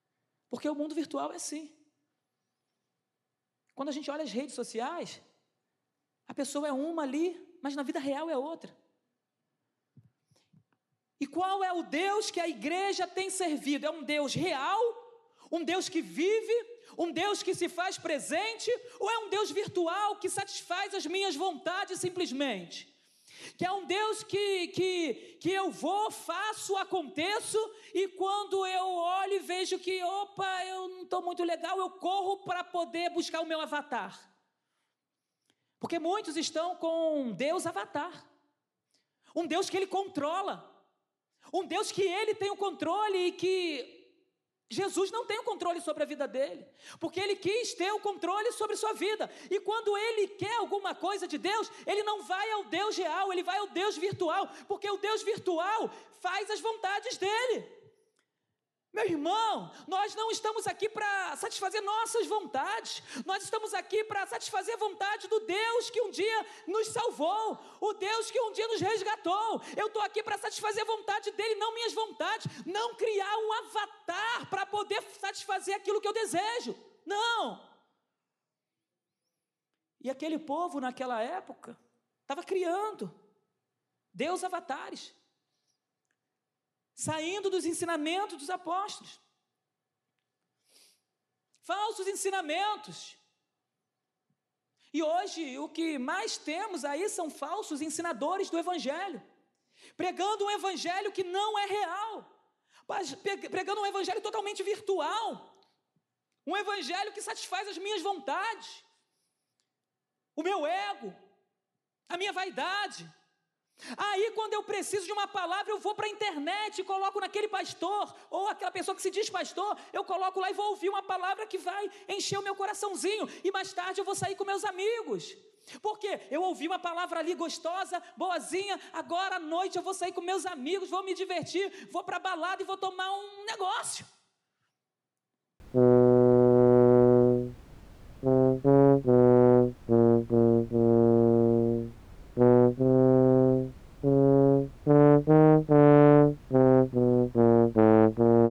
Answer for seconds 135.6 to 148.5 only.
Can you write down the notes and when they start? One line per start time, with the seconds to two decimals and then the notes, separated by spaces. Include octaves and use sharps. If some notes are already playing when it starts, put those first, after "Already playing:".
135.76 B2
138.24 C3
138.65 C#3
139.07 B2
139.89 A#2
140.31 A#2
140.73 A#2
142.38 B2
142.80 C3
144.04 C#3
144.87 D3
145.28 D#3
145.70 D3
146.52 C3
146.94 B2
147.36 A#2
147.77 A2
148.18 A#2